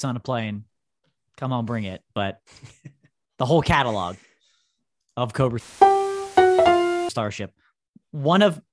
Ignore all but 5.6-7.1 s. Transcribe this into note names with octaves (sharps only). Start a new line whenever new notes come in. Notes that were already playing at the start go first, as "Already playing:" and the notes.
G4 G5
F#4 F#5
E5
F4 F5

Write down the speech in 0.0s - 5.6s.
on a Plane. Come on, bring it. But the whole catalog of Cobra